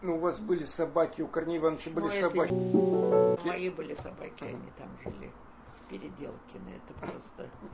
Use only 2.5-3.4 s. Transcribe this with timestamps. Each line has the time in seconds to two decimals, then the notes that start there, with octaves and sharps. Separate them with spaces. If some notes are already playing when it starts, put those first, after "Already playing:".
Already playing: B2 F#3 G4
2.74 F#3 G4
2.93 F#4 A4
3.03 B4
3.11 A4 C#5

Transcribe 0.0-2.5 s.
Ну, у вас были собаки, у Корнея Ивановича были ну, собаки.